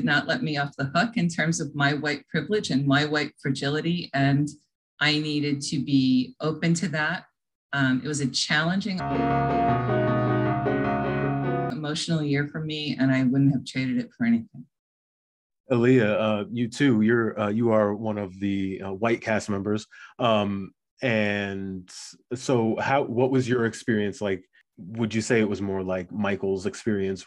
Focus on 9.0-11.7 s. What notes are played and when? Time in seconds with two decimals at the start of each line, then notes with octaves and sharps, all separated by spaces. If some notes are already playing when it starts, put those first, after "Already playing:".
Already playing: C#2
9.10 C#3 F3 A#3
9.30 C#2
9.49 C#3 F3 A#3
9.68 B2
9.88 G#3 D#4 F#4
10.07 B2
10.26 G#3 D#4 F#4
10.45 C#2
10.65 C#3 G#3 C#4 F#4
10.84 C#2
11.04 C#3 G#3 C#4 F#4
11.23 C#3
11.42 F3 B3 F#4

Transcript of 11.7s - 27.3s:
emotional year for me, and I wouldn't have traded it for anything. Aaliyah, uh, you too. You're uh, you are one of the uh, white cast members, um, and so how? What was your experience like? Would you say it was more like Michael's experience